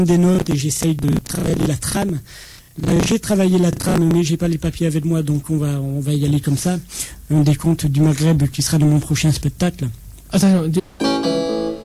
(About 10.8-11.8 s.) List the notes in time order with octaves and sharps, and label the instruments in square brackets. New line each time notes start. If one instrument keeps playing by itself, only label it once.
[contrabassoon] A1 [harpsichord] C#4 G5
[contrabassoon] C#2 [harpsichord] E3
[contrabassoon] A2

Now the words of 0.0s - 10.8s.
des notes et j'essaye de travailler la trame. J'ai travaillé la trame, mais j'ai pas les papiers avec moi, donc on va, on va y aller comme ça. Un des contes du Maghreb qui sera de mon prochain spectacle. Attention,